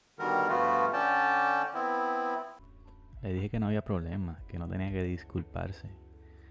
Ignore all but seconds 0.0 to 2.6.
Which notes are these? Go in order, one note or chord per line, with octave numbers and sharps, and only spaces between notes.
B2 D3 D#3 G3 A#4
G2 F3 A3 B3 F4 F#4
D3 C#4 D5 G5 A5
B3 C4 E4